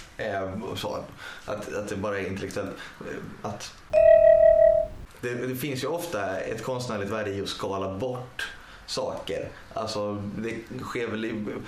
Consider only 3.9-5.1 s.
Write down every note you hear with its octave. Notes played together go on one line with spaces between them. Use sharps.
D#5 E5